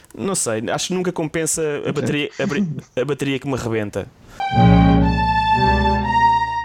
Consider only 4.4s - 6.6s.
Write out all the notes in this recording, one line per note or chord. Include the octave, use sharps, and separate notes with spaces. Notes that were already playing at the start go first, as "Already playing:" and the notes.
Already playing: G5
C2 A#2 F3 G#3 C#4
A5
C#2 B2 G3
A#5